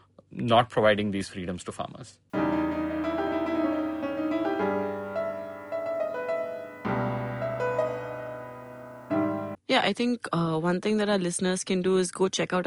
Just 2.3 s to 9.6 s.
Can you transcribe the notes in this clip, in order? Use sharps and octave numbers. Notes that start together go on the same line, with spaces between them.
E2 C#3 G3 D#4
D#4
D#4
D#4
E4
G4
D#4
E4
E4
D#4
C#4
D#4
C#4
D#4
E4
G4
G2 G3 G#4
E5
E5
E5
D#5
B4
E5
C#2 B2 G3
E5
B4
D#5
G#2 D#3 G3 E5